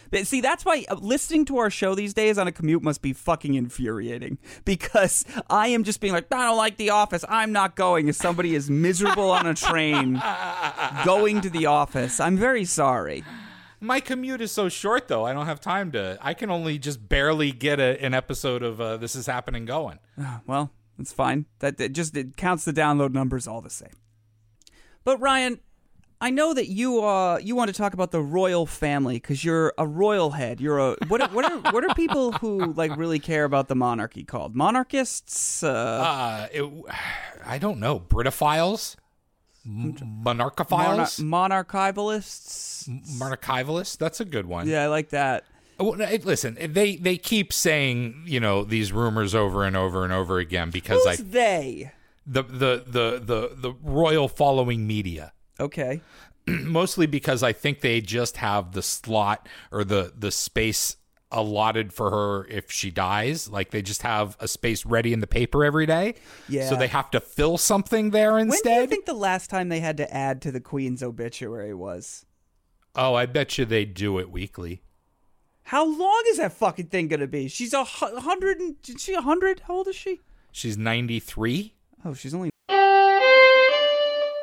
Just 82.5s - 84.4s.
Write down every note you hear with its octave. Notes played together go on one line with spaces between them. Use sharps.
G4
C5
D5